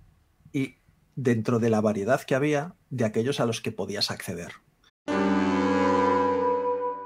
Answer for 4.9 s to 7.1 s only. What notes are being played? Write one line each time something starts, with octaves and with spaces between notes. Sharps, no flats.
F#2 G3 D4
B4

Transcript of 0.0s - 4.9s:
Y dentro de la variedad que había de aquellos a los que podías acceder.